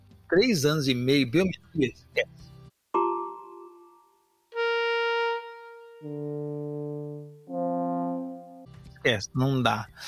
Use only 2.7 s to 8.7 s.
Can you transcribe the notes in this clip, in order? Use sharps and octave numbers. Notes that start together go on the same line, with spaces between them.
F4 G4 A5 A#5 C6 D6
A#4
D3
F3 C4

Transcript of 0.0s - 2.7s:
3 anos e meio, biometria, esquece